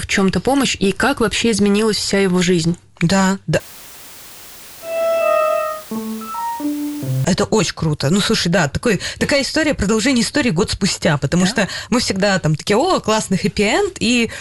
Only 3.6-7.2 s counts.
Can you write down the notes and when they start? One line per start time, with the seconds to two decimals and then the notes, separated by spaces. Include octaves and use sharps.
4.86 E5
5.21 D#5
5.91 A3
6.21 E6
6.34 A#5
6.60 D4
7.02 C3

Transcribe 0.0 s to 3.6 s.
в чем-то помощь и как вообще изменилась вся его жизнь. Да, да,